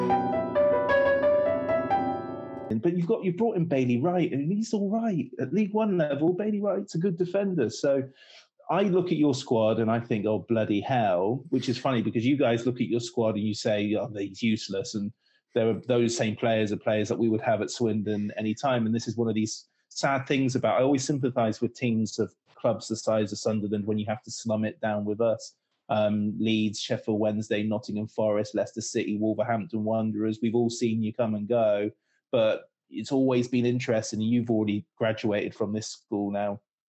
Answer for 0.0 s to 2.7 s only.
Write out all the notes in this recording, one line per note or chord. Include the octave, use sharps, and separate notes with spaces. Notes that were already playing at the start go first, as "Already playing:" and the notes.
Already playing: B2 F#3 B4
G5
E5
D5
B4
C#5
C#5
D5
E5
E5
G5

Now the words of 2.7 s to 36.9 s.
And but you've got you've brought in Bailey Wright, and he's all right at League One level. Bailey Wright's a good defender. So I look at your squad and I think, oh bloody hell, which is funny because you guys look at your squad and you say, oh, he's useless, and there are those same players are players that we would have at Swindon any time. And this is one of these sad things about. I always sympathise with teams of clubs the size of Sunderland when you have to slum it down with us um, Leeds, Sheffield Wednesday, Nottingham Forest, Leicester City, Wolverhampton Wanderers. We've all seen you come and go, but it's always been interesting. You've already graduated from this school now.